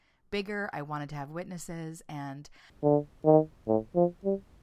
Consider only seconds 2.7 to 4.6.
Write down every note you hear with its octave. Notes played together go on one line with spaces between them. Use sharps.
D3
D#3
A2
F3
G3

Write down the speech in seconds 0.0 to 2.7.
bigger. I wanted to have witnesses, and